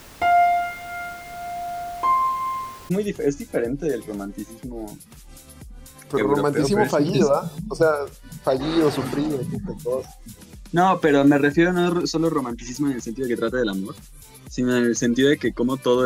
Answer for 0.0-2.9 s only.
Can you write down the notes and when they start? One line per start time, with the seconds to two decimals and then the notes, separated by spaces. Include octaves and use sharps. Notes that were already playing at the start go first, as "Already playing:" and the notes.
0.22 F5
2.03 C6